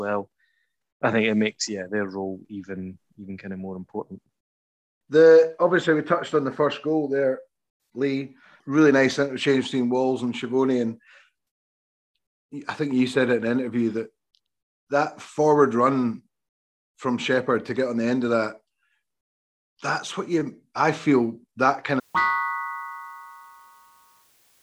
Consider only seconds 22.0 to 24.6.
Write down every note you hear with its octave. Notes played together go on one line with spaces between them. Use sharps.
A#5 C#6 D#6 F#6 B6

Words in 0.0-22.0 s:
well. I think it makes yeah their role even even kind of more important. The obviously we touched on the first goal there, Lee. Really nice interchange between Walls and Schiavone, and I think you said in an interview that that forward run from Shepherd to get on the end of that that's what you I feel that kind